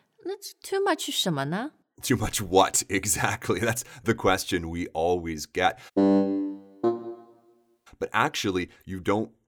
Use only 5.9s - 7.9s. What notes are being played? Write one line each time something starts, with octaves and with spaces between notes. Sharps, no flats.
G2
A#2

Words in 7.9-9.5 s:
But actually, you don't